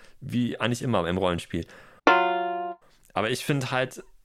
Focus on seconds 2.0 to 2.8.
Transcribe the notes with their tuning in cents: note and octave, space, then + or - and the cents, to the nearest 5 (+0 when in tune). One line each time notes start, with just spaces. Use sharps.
F#3 +0 F4 +0